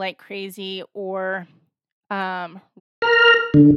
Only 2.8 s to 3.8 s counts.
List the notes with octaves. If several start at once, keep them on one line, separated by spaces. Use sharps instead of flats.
A#4 A#5 F6
D3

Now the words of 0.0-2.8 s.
like crazy or um,